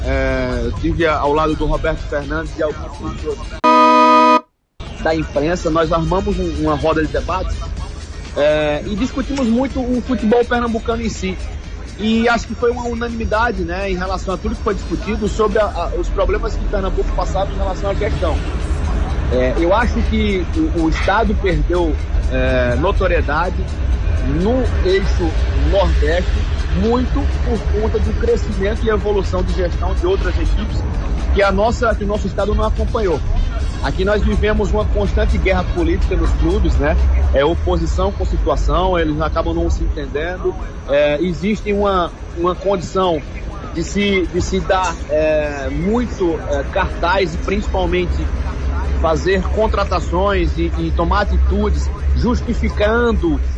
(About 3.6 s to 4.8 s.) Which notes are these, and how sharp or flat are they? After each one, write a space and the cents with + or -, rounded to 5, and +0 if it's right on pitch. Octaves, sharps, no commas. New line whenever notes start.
B3 +0 D#4 +0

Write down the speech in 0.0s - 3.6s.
É, tive ao lado do Roberto Fernandes e pessoas